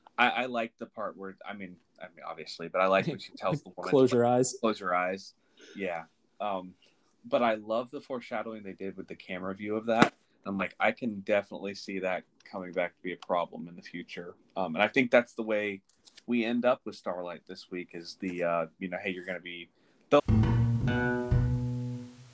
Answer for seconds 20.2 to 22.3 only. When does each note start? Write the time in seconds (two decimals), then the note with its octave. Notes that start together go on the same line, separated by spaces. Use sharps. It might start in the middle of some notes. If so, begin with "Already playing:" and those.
20.28 A2
20.43 A#2
20.81 C3
20.87 B2
21.31 B2